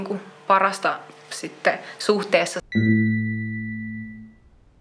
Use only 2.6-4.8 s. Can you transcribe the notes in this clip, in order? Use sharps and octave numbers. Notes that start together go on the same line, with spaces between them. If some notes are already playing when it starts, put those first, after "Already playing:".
A2 B6